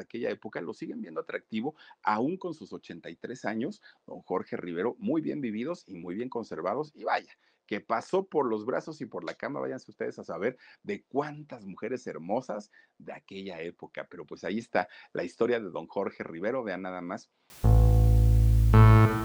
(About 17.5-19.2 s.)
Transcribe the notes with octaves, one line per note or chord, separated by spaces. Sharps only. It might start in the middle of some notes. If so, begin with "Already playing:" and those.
A1
A2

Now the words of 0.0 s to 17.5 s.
de aquella época lo siguen viendo atractivo, aún con sus 83 años, don Jorge Rivero, muy bien vividos y muy bien conservados, y vaya, que pasó por los brazos y por la cama, váyanse ustedes a saber de cuántas mujeres hermosas de aquella época, pero pues ahí está la historia de don Jorge Rivero, vean nada más